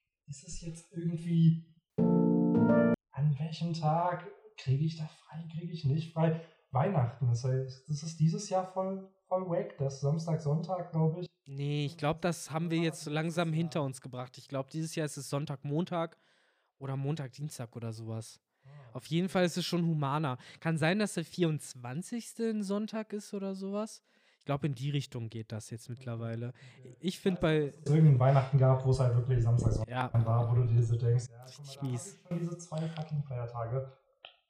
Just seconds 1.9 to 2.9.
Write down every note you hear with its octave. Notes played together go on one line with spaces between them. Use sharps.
D3 F3 A#3 A4
A#2 A3 A#4
D5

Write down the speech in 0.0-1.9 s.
ist es jetzt irgendwie,